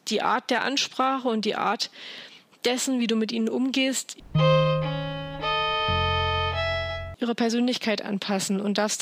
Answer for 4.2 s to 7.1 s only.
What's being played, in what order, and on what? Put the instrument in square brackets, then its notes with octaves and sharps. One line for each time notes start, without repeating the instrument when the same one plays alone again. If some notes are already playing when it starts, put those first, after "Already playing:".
[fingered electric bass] D#3 [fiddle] C5 D#5
[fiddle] C#4
A4 D#5
[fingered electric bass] F1
[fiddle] E5 G#5